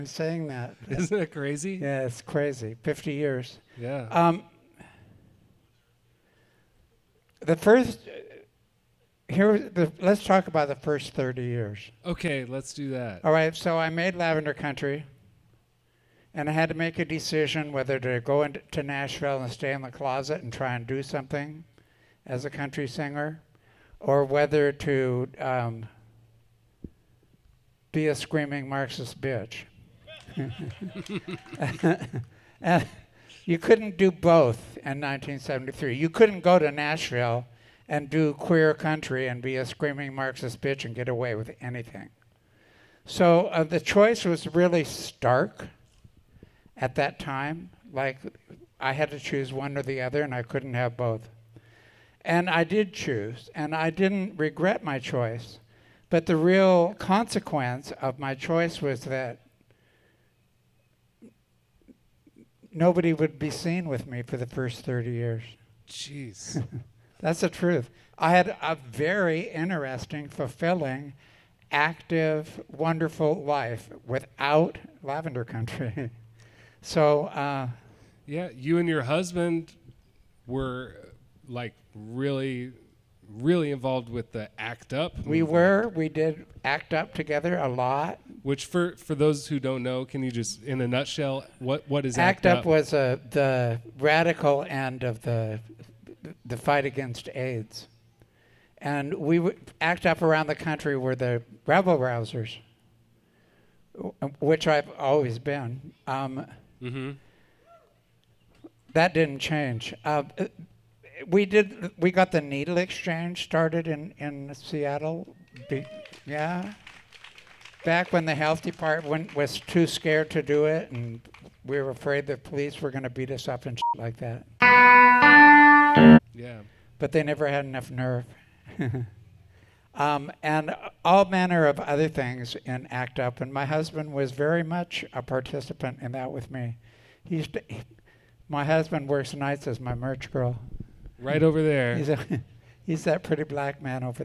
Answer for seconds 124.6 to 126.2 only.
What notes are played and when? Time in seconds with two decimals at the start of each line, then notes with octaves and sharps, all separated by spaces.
124.62 B3
125.22 D4
125.97 D#2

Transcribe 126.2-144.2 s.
Yeah. But they never had enough nerve. um, and all manner of other things in ACT UP. And my husband was very much a participant in that with me. He used to, my husband works nights as my merch girl. Right over there. He's, that pretty black man over